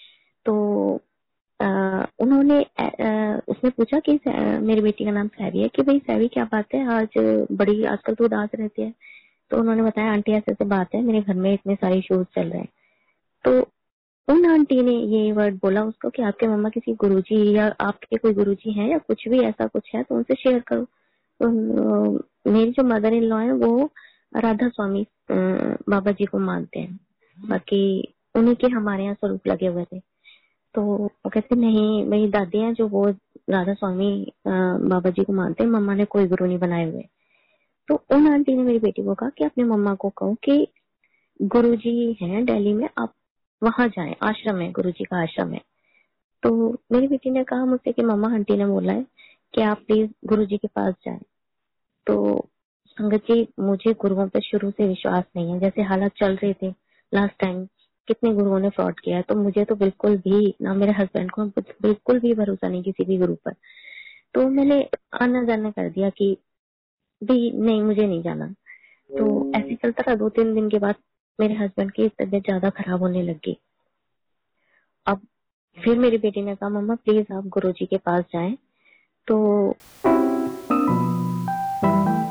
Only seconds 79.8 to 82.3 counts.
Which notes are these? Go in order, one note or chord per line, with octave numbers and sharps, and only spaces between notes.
C4 C#4 E4 F#4 G4
A#3 C4 D4 D#6 E6
B2 F3 B5
G5
F#2 E3 G3 E5 B5
E3 A3 G5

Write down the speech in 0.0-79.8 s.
तो आ, उन्होंने आ, उसने पूछा कि मेरी बेटी का नाम सैवी है? कि भाई सैवी क्या बात है? आज बड़ी आजकल तो उदास रहती है। तो उन्होंने बताया, आंटी, ऐसे ऐसे बात है, मेरे घर में इतने सारे शूज़ चल रहे हैं। तो उन आंटी ने ये वर्ड बोला उसको कि आपके मम्मा किसी गुरुजी या आपके कोई गुरुजी हैं या कुछ भी ऐसा कुछ है तो उनसे शेयर करो। तो मेरी जो मदर इन लॉ है, वो राधा स्वामी बाबा जी को मानते हैं। बाकी उन्हीं के हमारे यहाँ स्वरूप लगे हुए थे। तो वो कहते, नहीं, मेरी दादी हैं जो वो राधा स्वामी बाबा जी को मानते हैं, मम्मा ने कोई गुरु नहीं बनाए हुए। तो उन आंटी ने मेरी बेटी को कहा कि अपने मम्मा को कहो कि गुरुजी हैं दिल्ली में, आप वहाँ जाएँ, आश्रम है गुरुजी का आश्रम है तो मेरी बेटी ने कहा मुझसे कि मम्मा आंटी ने बोला है कि आप प्लीज़ गुरु जी के पास जाए। तो संगत जी, मुझे गुरुओं पर शुरू से विश्वास नहीं है। जैसे हालात चल रहे थे लास्ट टाइम कितने गुरुओं ने फ्रॉड किया है तो मुझे तो बिल्कुल भी, ना मेरे हस्बैंड को, बिल्कुल भी भरोसा नहीं किसी भी गुरु पर। तो मैंने आना जाना कर दिया कि भी नहीं मुझे नहीं जाना। तो ऐसे चलता रहा दो तीन दिन के बाद मेरे हस्बैंड की तबीयत ज़्यादा खराब होने लगी अब फिर मेरी बेटी ने कहा मम्मा प्लीज़ आप गुरु जी के पास जाए। तो